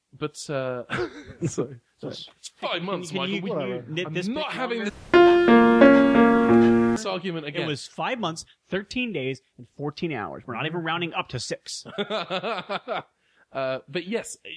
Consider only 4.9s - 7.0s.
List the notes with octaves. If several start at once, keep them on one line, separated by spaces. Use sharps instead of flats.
F4
A#3
C#4
A#3
A#2